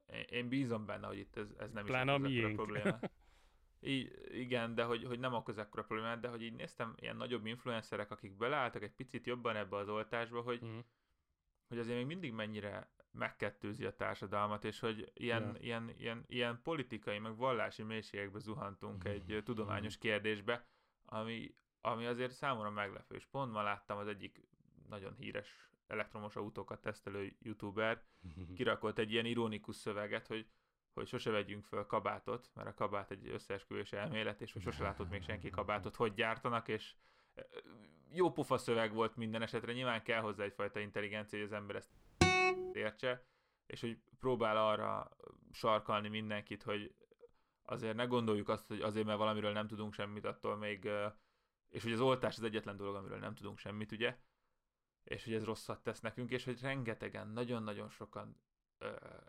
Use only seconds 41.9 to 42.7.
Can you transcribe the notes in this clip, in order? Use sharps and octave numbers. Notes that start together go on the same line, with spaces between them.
F#4